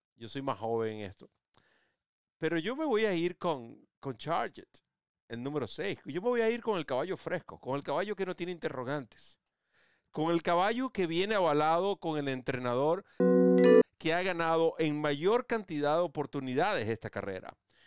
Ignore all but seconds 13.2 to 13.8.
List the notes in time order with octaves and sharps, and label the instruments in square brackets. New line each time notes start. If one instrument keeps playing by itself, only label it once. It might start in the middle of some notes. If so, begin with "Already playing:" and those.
Already playing: [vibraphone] F#3 C4 F#4 B4
B4
B3 D4 A4